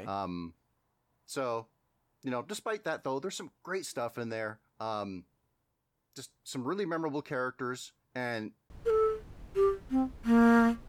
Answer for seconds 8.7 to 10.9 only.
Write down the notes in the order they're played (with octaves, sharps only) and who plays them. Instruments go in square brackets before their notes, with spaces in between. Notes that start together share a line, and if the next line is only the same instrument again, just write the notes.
[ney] A#4
A4
G4
C4
A#3